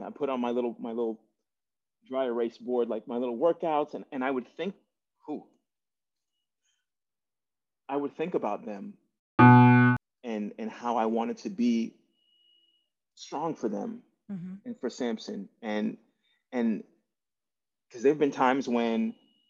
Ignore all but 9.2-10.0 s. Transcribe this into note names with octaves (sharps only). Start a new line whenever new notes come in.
B2